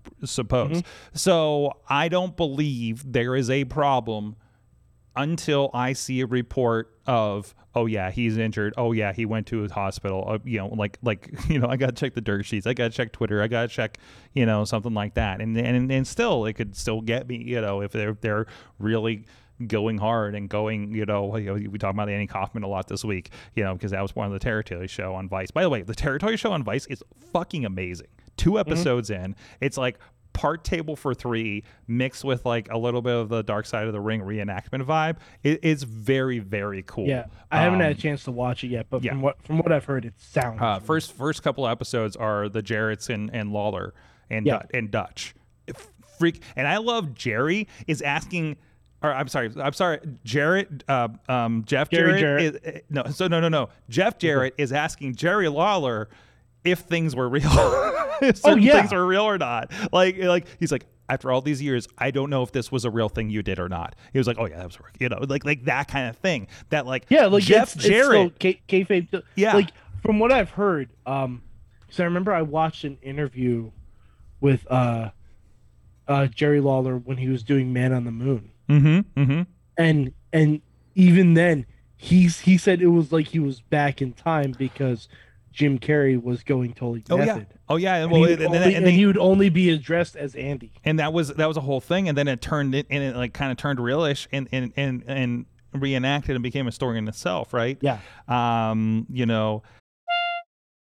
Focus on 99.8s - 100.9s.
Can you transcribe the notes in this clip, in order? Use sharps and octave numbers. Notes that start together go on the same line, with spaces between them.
F5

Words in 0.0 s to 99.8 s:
suppose. Mm-hmm. So I don't believe there is a problem until I see a report of, oh yeah, he's injured. Oh yeah, he went to his hospital. Uh, you know, like like you know, I gotta check the dirt sheets. I gotta check Twitter. I gotta check, you know, something like that. And and and still, it could still get me. You know, if they're they're really going hard and going, you know, you know, we talk about Andy Kaufman a lot this week, you know, because that was one of the territory show on Vice. By the way, the territory show on Vice is fucking amazing. Two episodes in, it's like part table for three mixed with like a little bit of the dark side of the ring reenactment vibe. It, it's very, very cool. Yeah, I haven't had a Um, chance to watch it yet, but yeah. from what from what I've heard, it sounds uh, first first couple episodes are the Jarretts and, and Lawler and Yeah. And Dutch. Freak and I love Jerry is asking or I'm sorry, I'm sorry, Jarrett uh, um, Jeff Jerry Jarrett, Jarrett. is, no so no no no. Jeff Jarrett is asking Jerry Lawler if things were real. if certain Oh, yeah. things were real or not. Like like he's like after all these years, I don't know if this was a real thing you did or not. He was like, "Oh yeah, that was real." You know, like like that kind of thing. That like Yeah, like Jeff it's, it's Jarrett. K- kayfabe. Yeah. like from what I've heard, um, because I remember I watched an interview with uh, uh, Jerry Lawler when he was doing Man on the Moon, mm-hmm, mm-hmm. and and even then he's he said it was like he was back in time because Jim Carrey was going totally Oh yeah. Oh yeah. And, Well, he and, would then- only, and he would only be addressed as Andy. and that was that was a whole thing, and then it turned it and it like kind of turned realish and and and and reenacted and became a story in itself, right? Yeah. Um, you know,